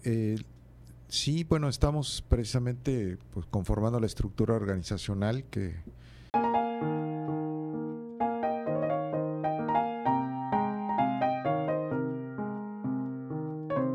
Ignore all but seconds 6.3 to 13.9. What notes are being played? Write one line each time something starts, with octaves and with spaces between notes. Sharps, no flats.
A#3 G#5
A#5
F5 G#5
D#3
D#3
A#3
A#3 F5 G#5
D#5 G5
D#3 C5 D#5
C#5
D#5
C#5 F5
D#3 C5 D#5
D#5 G5
A#3
A#5
F5 G#5
C3 G5 A#5
G#3 G5 A#5
A#5
C3 F5 G#5
D#5 G5
D#3 C#5 F5
C5 D#5
C3 A#4
G#3
C3
D#3
C#5
C3 C5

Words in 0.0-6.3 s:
Eh, Sí, bueno, estamos precisamente pues, conformando la estructura organizacional que,